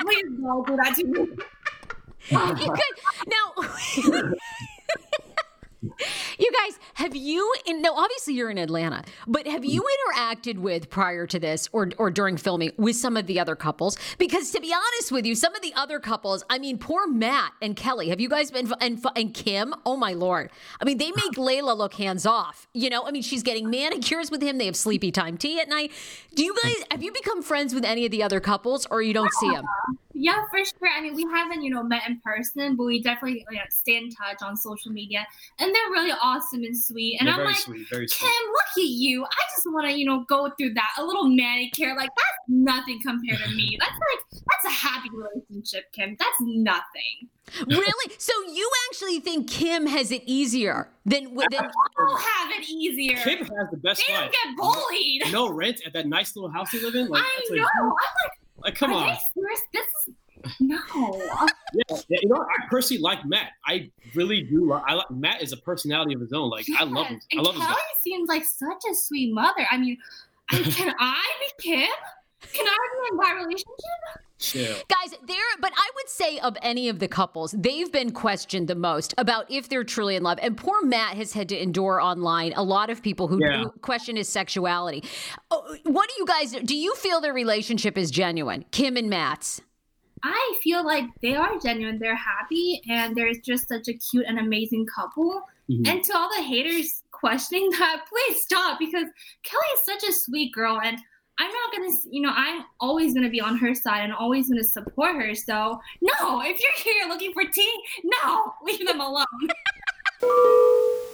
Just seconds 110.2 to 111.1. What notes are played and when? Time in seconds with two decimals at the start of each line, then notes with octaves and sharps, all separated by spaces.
110.23 B4
110.30 D6
110.37 B4
110.45 A4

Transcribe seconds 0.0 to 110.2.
Please don't do that to me. you could now you guys have you in no obviously you're in atlanta but have you interacted with prior to this or or during filming with some of the other couples? Because to be honest with you some of the other couples i mean poor matt and kelly have you guys been and and kim? Oh my lord. I mean they make laila look hands off you know? I mean she's getting manicures with him they have sleepy time tea at night. Do you guys have you become friends with any of the other couples or you don't see them Yeah, for sure. I mean, we haven't, you know, met in person, but we definitely you know, stay in touch on social media, and they're really awesome and sweet. And They're I'm very like, sweet, very Kim, sweet. look at you. I just want to, you know, go through that a little manicure. Like that's nothing compared to me. That's like that's a happy relationship, Kim. That's nothing. really so you actually think kim has it easier than than I'll have it easier. Kim has the best they don't get bullied. No rent at that nice little house they live in. Like, I that's know. like, I'm like, like come are on. serious? This is no. Yeah, yeah, you know, I personally like Matt. I really do. Like, I like Matt is a personality of his own. Like I love him. I And love his Kelly seems like such a sweet mother. I mean, can I be Kim? Can I be in that relationship? Chill. Guys, there, but I would say of any of the couples, they've been questioned the most about if they're truly in love. And poor Matt has had to endure online a lot of people who, Yeah. who question his sexuality. Oh, What do you guys do? You feel their relationship is genuine, Kim and Matt's? I feel like they are genuine. They're happy, and they're just such a cute and amazing couple. Mhm. And to all the haters questioning that, please stop because Kelly is such a sweet girl, and I'm not gonna, you know, I'm always gonna be on her side and always gonna support her. So no, if you're here looking for tea, no, leave them alone.